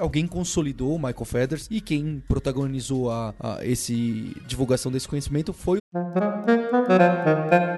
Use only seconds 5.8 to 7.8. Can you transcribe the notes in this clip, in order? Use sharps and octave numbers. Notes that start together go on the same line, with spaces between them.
F3
F#3
G#3
A#3
B3
F#3
F3
D#3
F3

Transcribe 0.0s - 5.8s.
Alguém consolidou o Michael Feathers e quem protagonizou a, a esse divulgação desse conhecimento foi